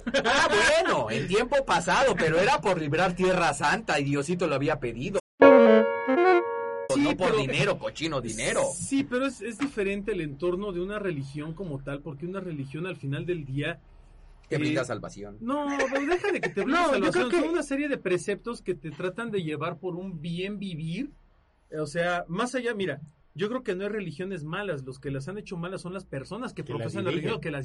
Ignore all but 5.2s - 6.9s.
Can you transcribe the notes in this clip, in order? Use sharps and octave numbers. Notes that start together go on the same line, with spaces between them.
C#4 A#4 C#5
C4
A#3
A3
C4
F4
F#4
F4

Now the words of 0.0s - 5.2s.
Ah, bueno, en tiempo pasado, pero era por librar Tierra Santa y Diosito lo había pedido,